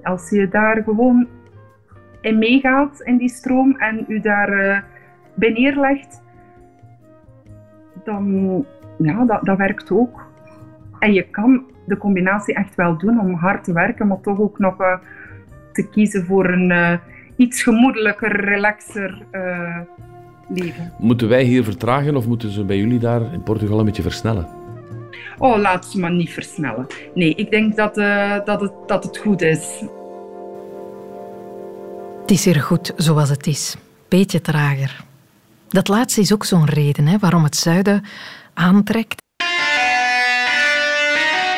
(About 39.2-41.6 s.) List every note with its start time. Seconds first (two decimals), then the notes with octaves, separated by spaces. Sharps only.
39.41 F4
39.58 D4
39.77 B3
40.46 D4
41.16 D#4
41.34 F#4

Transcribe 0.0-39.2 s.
Als je daar gewoon in meegaat in die stroom en u daar uh, bij neerlegt, dan ja, dat, dat werkt ook. En je kan de combinatie echt wel doen om hard te werken, maar toch ook nog uh, te kiezen voor een uh, iets gemoedelijker, relaxer leven. Moeten wij hier vertragen of moeten ze bij jullie daar in Portugal een beetje versnellen? oh, laat ze maar niet versnellen. Nee, ik denk dat, uh, dat, het, dat het goed is. Het is hier goed zoals het is. Beetje trager. Dat laatste is ook zo'n reden hè, waarom het zuiden aantrekt.